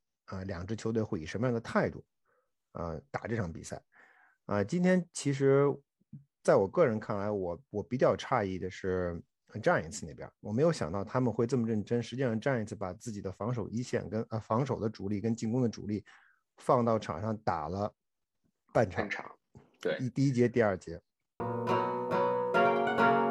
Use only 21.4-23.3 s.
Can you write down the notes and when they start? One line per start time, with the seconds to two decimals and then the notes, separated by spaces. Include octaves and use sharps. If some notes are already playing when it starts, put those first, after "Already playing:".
Already playing: A#2 F#3 B3
21.67 B2 F#3 B3
22.11 B2 F#3 B3
22.54 C#3 F#3 A#3 C#4 F5
22.65 G5
22.76 G5
22.87 F#5
22.98 C#3 F#3 A#3 C#4 F#5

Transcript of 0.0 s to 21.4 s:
啊，两支球队会以什么样的态度啊打这场比赛？啊，今天其实。在我个人看来，我我比较诧异的是战一次那边，我没有想到他们会这么认真。实际上，战一次把自己的防守一线跟呃防守的主力跟进攻的主力放到场上打了半场，对，一第一节、第二节。